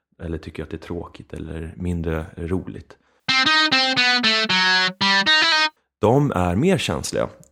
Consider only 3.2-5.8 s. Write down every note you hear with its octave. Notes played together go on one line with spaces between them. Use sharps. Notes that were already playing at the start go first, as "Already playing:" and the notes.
C4
D#4
C4
B3
A3
F#3
G3
D#4
E4
D#4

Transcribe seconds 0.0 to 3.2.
eller tycker att det är tråkigt eller mindre roligt,